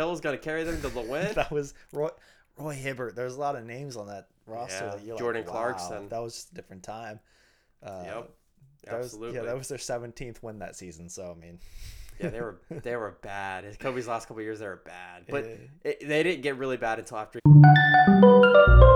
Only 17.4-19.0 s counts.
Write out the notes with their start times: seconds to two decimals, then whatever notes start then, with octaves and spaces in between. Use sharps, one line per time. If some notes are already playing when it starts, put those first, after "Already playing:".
17.46 D3
17.64 F#5
17.76 A6
17.94 F#5
18.07 G3
18.23 B4
18.43 F6
18.55 D5
18.67 A#1
18.82 C5